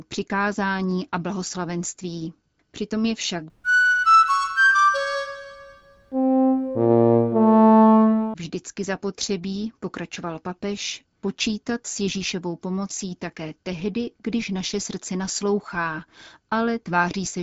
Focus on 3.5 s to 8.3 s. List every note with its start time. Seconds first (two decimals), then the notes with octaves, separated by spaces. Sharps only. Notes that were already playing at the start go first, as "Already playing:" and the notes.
3.66 F#6
4.05 E6
4.28 C#6
4.57 G6
4.74 D6
4.94 C#5
6.13 C4
6.77 A#2
7.34 A3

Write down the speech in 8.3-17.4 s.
vždycky zapotřebí, pokračoval papež, počítat s Ježíšovou pomocí také tehdy, když naše srdce naslouchá, ale tváří se,